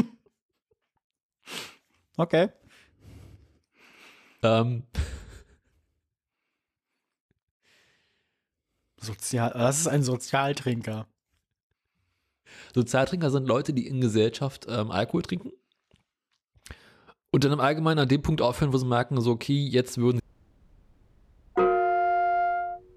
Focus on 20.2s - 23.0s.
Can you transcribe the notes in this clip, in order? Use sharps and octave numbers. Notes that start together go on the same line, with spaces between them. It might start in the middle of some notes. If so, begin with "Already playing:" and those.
F#4 A#4 F5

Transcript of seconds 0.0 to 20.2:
okay. Ähm. Sozial, das ist ein Sozialtrinker. Sozialtrinker sind Leute, die in Gesellschaft ähm, Alkohol trinken Und dann im Allgemeinen an dem Punkt aufhören, wo sie merken, so, okay, jetzt würden